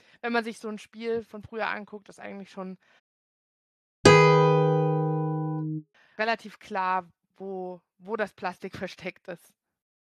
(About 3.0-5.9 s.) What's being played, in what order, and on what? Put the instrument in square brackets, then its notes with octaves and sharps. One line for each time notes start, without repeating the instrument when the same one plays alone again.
[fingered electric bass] D#3 [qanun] G#4 [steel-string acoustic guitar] B4 G5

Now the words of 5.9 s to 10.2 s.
relativ klar, wo, wo das Plastik versteckt ist.